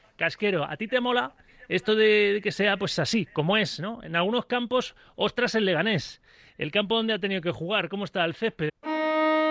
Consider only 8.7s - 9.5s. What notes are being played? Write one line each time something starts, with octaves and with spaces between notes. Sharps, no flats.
D#4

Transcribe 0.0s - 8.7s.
Casquero, ¿a ti te mola? Esto de que sea pues así, como es, ¿no? En algunos campos, ostras el Leganés. El campo donde ha tenido que jugar, cómo está el césped.